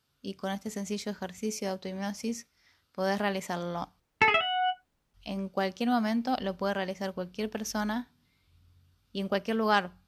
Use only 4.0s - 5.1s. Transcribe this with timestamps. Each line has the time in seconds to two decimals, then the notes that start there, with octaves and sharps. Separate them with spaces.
4.22 A4
4.28 G#4
4.34 E5
4.41 F#5